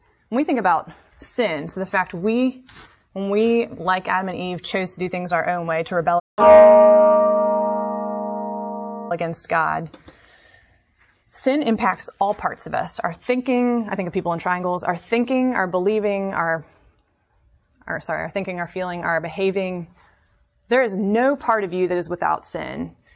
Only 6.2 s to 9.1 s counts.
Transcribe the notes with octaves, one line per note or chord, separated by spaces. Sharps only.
G#3 A#3 D#4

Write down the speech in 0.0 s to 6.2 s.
when we think about sin, so the fact we, when we, like Adam and Eve, chose to do things our own way, to rebel